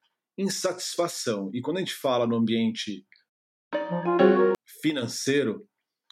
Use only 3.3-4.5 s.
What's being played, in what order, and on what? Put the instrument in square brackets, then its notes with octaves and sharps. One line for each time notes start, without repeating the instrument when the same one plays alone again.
[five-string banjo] D#4 D5
[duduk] F3
[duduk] F4 [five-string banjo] G#5
[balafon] G3 G#4 C5 [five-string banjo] C4 F4 C#5 [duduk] F#4
[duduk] A#4